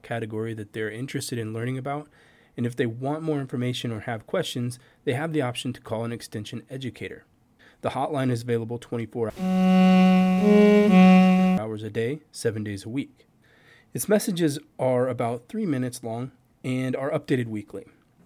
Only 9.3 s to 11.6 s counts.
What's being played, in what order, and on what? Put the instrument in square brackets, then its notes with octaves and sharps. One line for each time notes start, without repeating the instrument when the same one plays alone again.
[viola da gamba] F#3
G#3
F#3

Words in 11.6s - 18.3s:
hours a day, 7 days a week. Its messages are about 3 minutes long and are updated weekly.